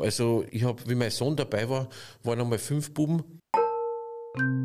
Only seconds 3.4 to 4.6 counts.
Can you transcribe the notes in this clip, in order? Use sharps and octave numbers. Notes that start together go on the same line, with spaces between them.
A#4 A5
C3 C4 G6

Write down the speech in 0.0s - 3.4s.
Also ich habe, wie mein Sohn dabei war, waren einmal fünf Buben,